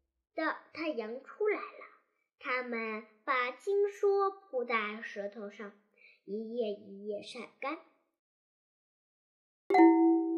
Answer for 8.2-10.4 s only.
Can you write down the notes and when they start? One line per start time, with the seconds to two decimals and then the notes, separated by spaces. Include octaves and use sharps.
9.70 G4
9.74 F#5
9.78 E4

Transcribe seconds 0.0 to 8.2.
到太阳出来了，他们把经书铺在石头上，一页一页晒干。